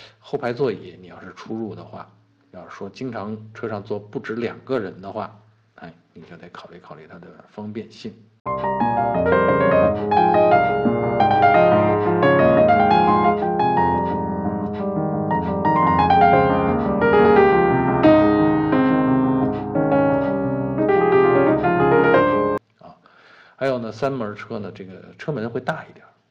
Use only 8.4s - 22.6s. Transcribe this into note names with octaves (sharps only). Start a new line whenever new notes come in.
C2 C6
G3 A#5
A#2 G#5
C2 F5
F2 D#5
A#4
G3 C5
C#3 C5
C#5
F2
D#5
G#2
G#3
G#5
F3 G5
G#2 D#5
C2 F5
G#3
A#2
C2
G#2 G5
G5
G#3
F5
F3 D#5
G#2
G#3
F3
C#3 C#5
D#2 D#5
G#2 D#5
F5
G#3
G5
F3 G#5
G#2 C6
G#3 F5
F3 G5
C3 G#5
F2 A#5
G3
G#2
G3
G#2
G#2
G3
D#3
G#2
F2 A#5
G3
D#3 A#5
C6
F2 A#5
C#2 G#5
G5
G#3 F5
C#3 C5
C#2
D#2
G3
C#3 A#4
G#4
D#2
G#4
C#2 G4
F3
C3
C#2
G#2 D#4
G#3
D#3
G#2
C#2 C4
D#3
C3
C#2
G#2
G#3
D#3 C#4
G#2 C#4
C2
G3
C3
C2
G#3 D#4
G4
F3
G#4
C3 G4
F4
C2
C#4
C#2 D#4
F3 F4
C#3 G#4
A#4
C#2
A#4
G2 C5
G#3